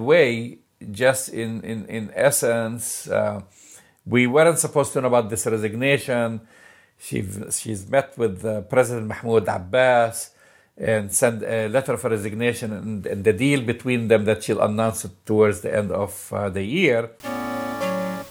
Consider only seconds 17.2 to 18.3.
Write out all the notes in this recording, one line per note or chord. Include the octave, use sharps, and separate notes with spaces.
A2 B3 C#4 D5
F#3 C#5